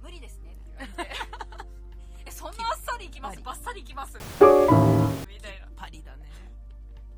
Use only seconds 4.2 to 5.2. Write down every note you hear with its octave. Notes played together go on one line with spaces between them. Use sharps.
D4 F#4 G#4 C#5 D5 D6
A1 D#2 B5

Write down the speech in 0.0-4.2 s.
無理ですねって言われて。えそんなあっさりいきます？バッサリいきます？